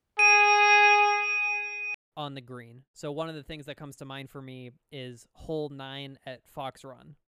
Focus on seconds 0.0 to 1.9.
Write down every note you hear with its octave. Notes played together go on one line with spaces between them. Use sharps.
G#4 D#7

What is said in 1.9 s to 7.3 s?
on the green. So one of the things that comes to mind for me is hole 9 at Fox Run,